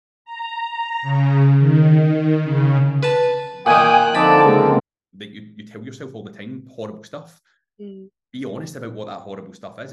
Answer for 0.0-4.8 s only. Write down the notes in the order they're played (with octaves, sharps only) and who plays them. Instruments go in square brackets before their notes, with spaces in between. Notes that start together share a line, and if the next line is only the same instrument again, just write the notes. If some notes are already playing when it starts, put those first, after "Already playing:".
[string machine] A#5
C#3
D#3
C#3
[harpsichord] B4 A5
[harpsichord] A#2 D#3 [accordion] G5 G#5 D#6 [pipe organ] F#6
[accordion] D3 F3 C4 [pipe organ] D#4 A5 D6 [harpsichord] B5
[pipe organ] C#3 G#3 A#3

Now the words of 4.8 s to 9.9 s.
that you, you tell yourself all the time horrible stuff. Mm. Be honest about what that horrible stuff is.